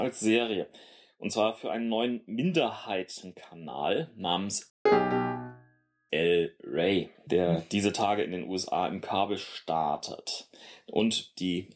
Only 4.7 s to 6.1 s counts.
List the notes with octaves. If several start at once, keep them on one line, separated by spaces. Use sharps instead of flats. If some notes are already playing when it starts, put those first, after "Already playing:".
G#4
B1 G4
B2 G4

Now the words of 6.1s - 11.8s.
El Ray, der diese Tage in den USA im Kabel startet und die